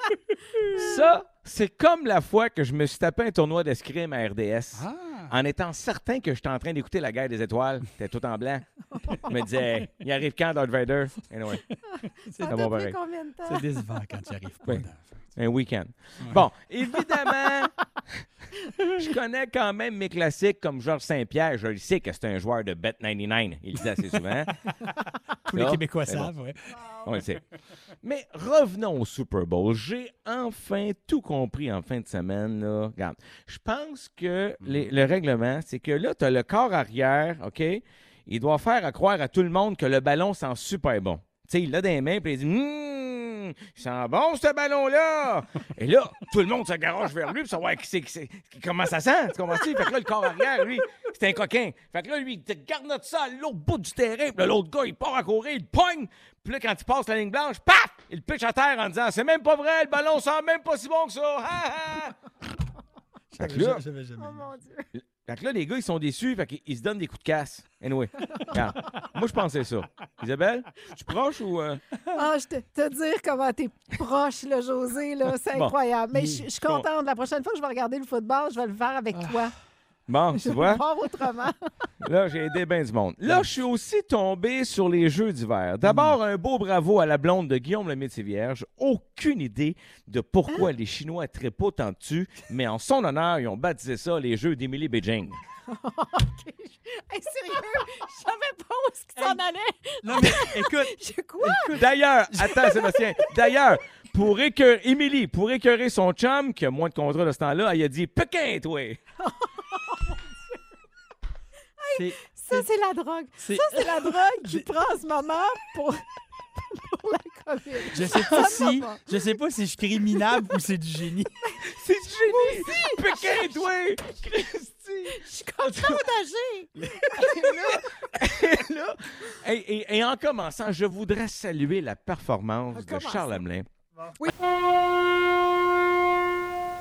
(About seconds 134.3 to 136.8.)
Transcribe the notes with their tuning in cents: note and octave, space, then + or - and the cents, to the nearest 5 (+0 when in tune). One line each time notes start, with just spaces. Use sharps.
F4 +30